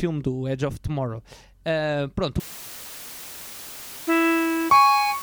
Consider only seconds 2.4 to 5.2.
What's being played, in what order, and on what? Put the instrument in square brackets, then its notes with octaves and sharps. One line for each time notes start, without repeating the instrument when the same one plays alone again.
[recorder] E4
[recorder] G#5 [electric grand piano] C#6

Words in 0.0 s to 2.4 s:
filme, do Edge of Tomorrow. Uh, pronto,